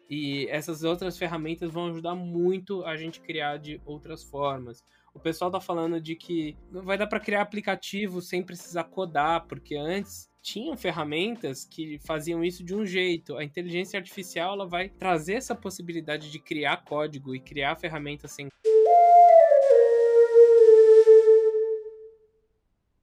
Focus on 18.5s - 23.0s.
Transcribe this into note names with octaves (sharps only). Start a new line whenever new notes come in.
A4
F5
E5
D5
C#5
C#5
A#4
A4